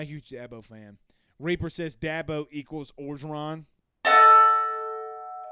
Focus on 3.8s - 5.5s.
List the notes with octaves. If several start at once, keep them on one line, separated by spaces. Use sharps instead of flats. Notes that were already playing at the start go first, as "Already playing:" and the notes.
A4 D#5 F#5 A5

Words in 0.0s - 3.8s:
huge Dabo fan. Reaper says Dabo equals Orgeron.